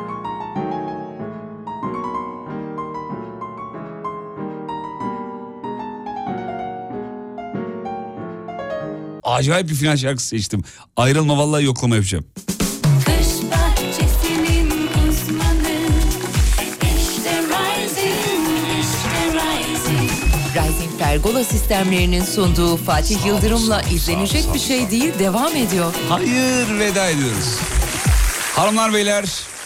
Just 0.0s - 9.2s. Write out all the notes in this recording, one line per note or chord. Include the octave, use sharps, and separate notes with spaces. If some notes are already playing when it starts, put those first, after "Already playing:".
Already playing: A#2 F3 G#3 C6
C#6
A#5
A5
D#3 F#3 A3 G5
G#5
G#5
A2 E3 G#3
A#5
B2 F#3 A#3 C6
C#6
B5
C6
D#3 G3 A#3
C6
B5
A#2 F#3 A3
C6
C#6
C#3 E3 G#3
C6
D#3 G3 A#3
A#5
B5
B2 G3 A#3 B5
B2 G#3 A#5
A5
G#5
G5
A#2 F#3 A#3 F#5
F#5
F5
F#5
B2 G#3
F5
A2 F#3 A#3
G5
A2 F3 A3
F5
C#5
D#5
D#3 G#3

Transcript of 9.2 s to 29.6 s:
Acayip bir final şarkısı seçtim. Ayrılma vallahi yoklama yapacağım. Pergola sistemlerinin sunduğu Fatih Yıldırım'la izlenecek bir şey değil devam ediyor. Hayır veda ediyoruz. Hanımlar beyler,